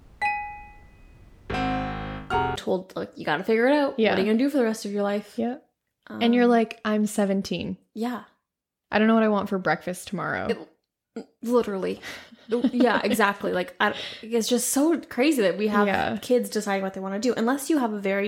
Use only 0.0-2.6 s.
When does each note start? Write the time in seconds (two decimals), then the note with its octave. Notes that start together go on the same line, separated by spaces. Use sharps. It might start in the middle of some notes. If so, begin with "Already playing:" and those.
0.22 G#5 B6 D#7
1.50 G#1 C4 A#4 F#5
2.30 F1 F#4 G#4 F#5 A#5 F6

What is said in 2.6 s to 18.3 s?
told like you got to figure it out. Yeah. What are you gonna do for the rest of your life? Yeah. Um, And you're like, I'm 17. yeah, I don't know what I want for breakfast tomorrow. It- literally, yeah, exactly. Like I, it's just so crazy that we have Yeah. kids deciding what they want to do, unless you have a very